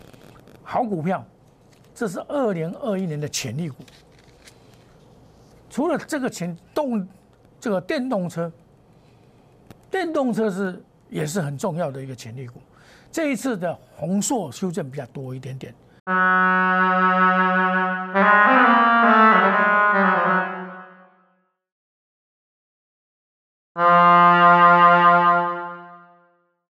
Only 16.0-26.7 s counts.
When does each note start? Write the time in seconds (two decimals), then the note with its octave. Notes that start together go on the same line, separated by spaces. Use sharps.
16.08 F#3
18.15 G3
18.23 G#3
18.47 C4
18.56 B3
18.65 A#3
19.03 G#3
19.08 A3
19.33 F#3
19.42 G3
19.50 G#3
19.93 G3
20.03 F#3
20.15 F3
20.25 F#3
23.78 F3